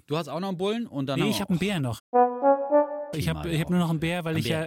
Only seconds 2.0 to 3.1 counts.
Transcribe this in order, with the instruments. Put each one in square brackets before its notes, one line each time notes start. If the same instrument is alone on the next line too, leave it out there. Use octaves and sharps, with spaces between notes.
[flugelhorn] B3
C#4
D4